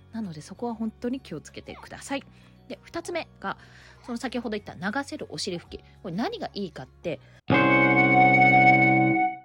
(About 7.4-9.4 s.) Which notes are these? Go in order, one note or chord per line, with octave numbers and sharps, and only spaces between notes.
C2 C#4 C5 F#5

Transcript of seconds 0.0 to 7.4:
なのでそこは本当に気をつけてください。で2つ目が その先ほど言った流せるお尻拭き。これ何がいいかって